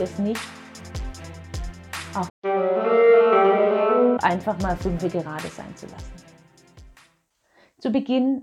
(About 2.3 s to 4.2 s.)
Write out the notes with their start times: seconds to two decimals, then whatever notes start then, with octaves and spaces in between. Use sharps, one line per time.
2.44 G3
2.56 F#3
2.76 A3
2.85 A#3
3.14 A3
3.32 G3
3.44 G3
3.51 G#3
3.71 A3
3.90 B3